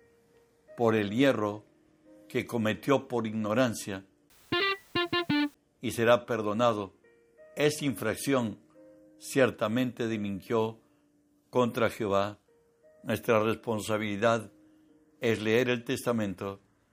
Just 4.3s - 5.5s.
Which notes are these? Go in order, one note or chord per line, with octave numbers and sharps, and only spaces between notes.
F4
G4
F4
F4
D4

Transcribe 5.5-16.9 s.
y será perdonado. Es infracción, ciertamente delinquió contra Jehová. Nuestra responsabilidad es leer el testamento